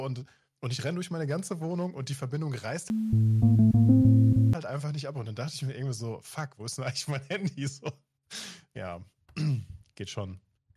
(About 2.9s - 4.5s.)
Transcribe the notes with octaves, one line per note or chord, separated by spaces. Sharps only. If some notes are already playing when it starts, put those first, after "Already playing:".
Already playing: A3
A2
A2 A#3
A3
A2 A#3
C4
A2
A2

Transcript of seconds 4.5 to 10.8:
halt einfach nicht ab. Und dann dachte ich mir irgendwie so, fuck, wo ist denn eigentlich mein Handy? So, ja, geht schon.